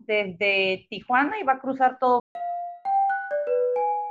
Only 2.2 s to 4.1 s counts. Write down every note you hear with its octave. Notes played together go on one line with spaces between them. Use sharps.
F5
G5
F#6
D5
B4
G#5